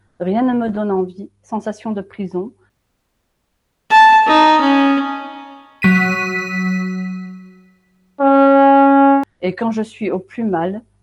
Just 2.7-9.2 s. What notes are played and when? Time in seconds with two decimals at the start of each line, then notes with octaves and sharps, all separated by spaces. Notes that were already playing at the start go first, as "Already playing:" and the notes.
3.90 A5
4.27 D#4
4.61 C#4
5.82 F#3 B6 D#7
8.21 C#4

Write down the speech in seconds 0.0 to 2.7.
Rien ne me donne envie, sensation de prison.